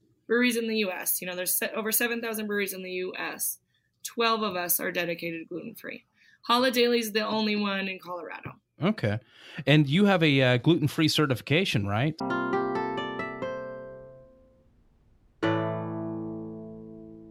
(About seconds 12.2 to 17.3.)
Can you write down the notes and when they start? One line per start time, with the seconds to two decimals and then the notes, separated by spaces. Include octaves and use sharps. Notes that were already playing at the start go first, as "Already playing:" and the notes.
Already playing: C3 G3 A#3
12.30 F4
12.53 G4
12.75 A4
12.97 D5
13.19 E5
13.42 C5
15.43 A2 E3 A3 D5